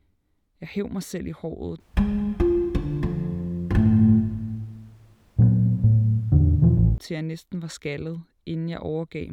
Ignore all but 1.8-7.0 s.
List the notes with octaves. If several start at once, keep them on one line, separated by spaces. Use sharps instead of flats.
G#3
F4
D3
F2
G1 A2
A#2 F#3 G#3 B3
A2
E2 D3
B2 E3 F3
A1